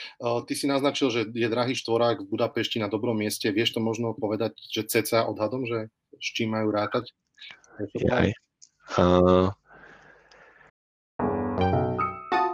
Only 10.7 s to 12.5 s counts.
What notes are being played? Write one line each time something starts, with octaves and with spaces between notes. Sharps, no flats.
G1 E2
F#2 G5
B1
D#6 E6 C#7
F4 F#4 A5 D#6